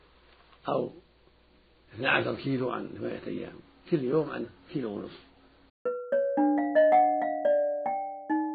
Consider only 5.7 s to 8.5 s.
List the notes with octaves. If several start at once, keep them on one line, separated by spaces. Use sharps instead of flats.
B4
C#5
D4
F5
D#5
F#5
F5
D5
G5
D#4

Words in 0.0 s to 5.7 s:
أو 12 كيلو عن ثمانية أيام كل يوم عن كيلو ونصف